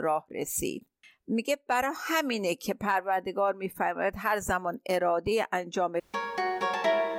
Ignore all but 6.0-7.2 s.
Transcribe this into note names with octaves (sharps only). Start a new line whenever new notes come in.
A#4 C#5
F#4
A#4 C#5
A5
E4 A#4 A#5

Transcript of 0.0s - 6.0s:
راه رسید. میگه برای همینه که پروردگار میفرماید هر زمان اراده انجام